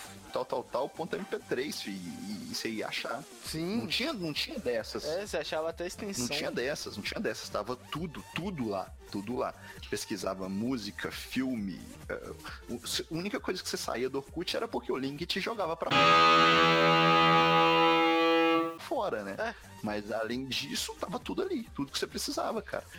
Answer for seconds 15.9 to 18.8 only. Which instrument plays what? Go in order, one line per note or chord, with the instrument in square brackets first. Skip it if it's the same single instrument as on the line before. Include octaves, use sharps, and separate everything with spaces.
[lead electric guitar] E3 G#4